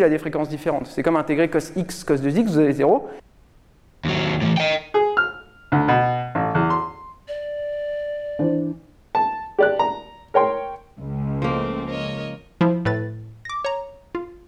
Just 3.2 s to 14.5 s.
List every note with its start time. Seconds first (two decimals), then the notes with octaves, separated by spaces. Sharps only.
4.05 D#2 F#3
4.41 A2 E3
4.57 D#5 G5
4.94 G#4
5.17 F6
5.72 D2
5.88 B2
6.35 A1
6.55 E2
6.70 C6
7.28 D5
8.39 E3 D4 C5
9.15 A5
9.59 G4 D5 F#6
9.79 A#5
10.34 A#4 C#5 G5 C6
10.98 C#2
11.42 F3 A3 A#3 C4
11.86 A#4 C#5 D#5
12.61 F3 E4
12.85 A2 B4 A6
13.45 D6 A#6
13.65 C#5 A#5
14.15 F4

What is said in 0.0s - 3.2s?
à des fréquences différentes. C'est comme intégrer cos x, cos de x, vous avez zéro.